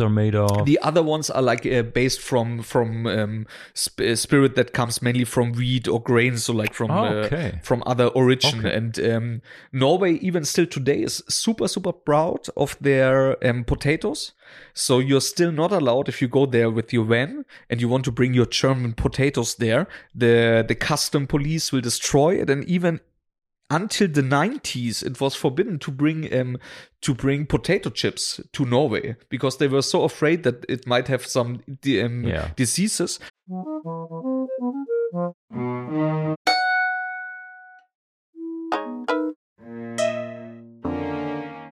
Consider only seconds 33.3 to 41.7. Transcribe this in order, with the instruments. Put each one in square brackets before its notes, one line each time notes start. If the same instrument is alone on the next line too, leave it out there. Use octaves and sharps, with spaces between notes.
[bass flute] F#3
D#4
E3
E3
C4
C5
B3
C#4
A#4
F3
[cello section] B2
D#3
[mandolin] F#5
[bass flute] E4
[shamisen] G#3 D#4 C#5
[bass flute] B3
[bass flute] D#4 [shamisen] A#4 B4 E5
[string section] A#2
[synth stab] D#5 E5
[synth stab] F2 [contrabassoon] D3 [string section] D#3 A#3 C#4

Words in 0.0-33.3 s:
are made of. The other ones are like uh, based from from um, sp- uh, spirit that comes mainly from wheat or grain, so like from Oh, okay. from other origin. Okay. And um, Norway, even still today, is super super proud of their um, potatoes. So you're still not allowed if you go there with your van and you want to bring your German potatoes there. The the custom police will destroy it, and even until the 90s it was forbidden to bring um to bring potato chips to Norway because they were so afraid that it might have some um, Yeah. diseases